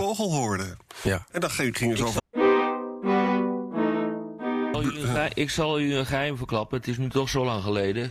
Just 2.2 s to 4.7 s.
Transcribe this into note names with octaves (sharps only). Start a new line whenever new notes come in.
B3 D#4 G4 C5
G3 B3 F#4 B4
E3 A3 D#4
B3 D#4 G4